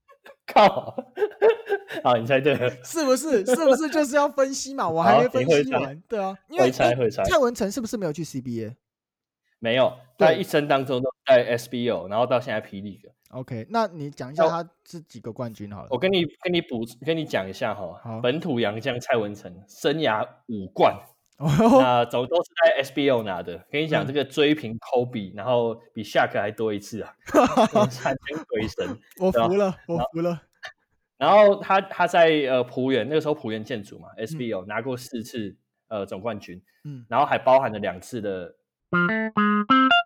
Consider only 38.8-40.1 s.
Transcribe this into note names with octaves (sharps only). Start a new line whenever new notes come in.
F3
A3
G#3
C4
F5